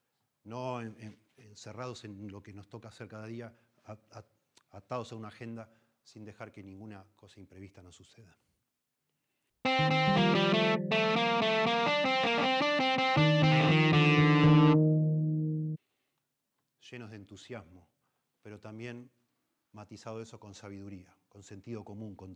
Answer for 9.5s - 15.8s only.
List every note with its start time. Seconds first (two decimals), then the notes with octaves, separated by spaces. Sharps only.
9.65 C4
9.79 D#3
9.91 C4
10.08 G3
10.16 F3 A#3
10.35 G3
10.54 A3
10.92 A3
11.16 A#3
11.42 A3
11.67 A#3
11.86 D4
12.05 C4
12.23 A#3
12.38 D4
12.42 C4
12.62 D4
12.80 C4
12.98 C4
13.17 D#3 D4
13.42 D#3 C4
13.52 C3
13.59 D3
13.67 D#3 F3
13.93 D3 D#3
14.18 D#3
14.44 D#3